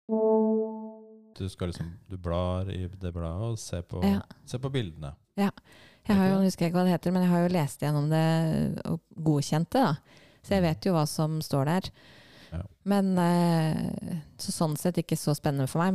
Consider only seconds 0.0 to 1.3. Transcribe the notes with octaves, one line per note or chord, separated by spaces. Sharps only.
A3